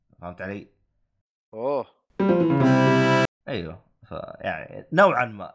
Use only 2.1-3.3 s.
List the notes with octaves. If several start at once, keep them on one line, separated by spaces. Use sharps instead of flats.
G3
F3
E3
C#3
C3 G3 C4 E4
C3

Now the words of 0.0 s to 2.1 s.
فهمت علي؟ أوه.